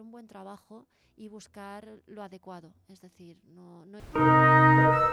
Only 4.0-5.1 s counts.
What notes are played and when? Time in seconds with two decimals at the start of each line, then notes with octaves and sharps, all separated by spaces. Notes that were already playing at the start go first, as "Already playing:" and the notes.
4.16 C3 D#4 A#4
4.77 A#4 B4 D#5
4.92 E6